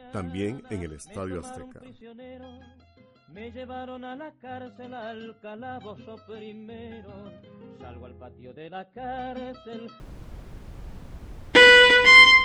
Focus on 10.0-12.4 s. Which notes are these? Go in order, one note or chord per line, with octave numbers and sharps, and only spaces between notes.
B4
C6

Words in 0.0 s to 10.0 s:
también en el Estadio Azteca. Me llevaron a la cárcel al calabozo primero. Salgo al patio de la cárcel,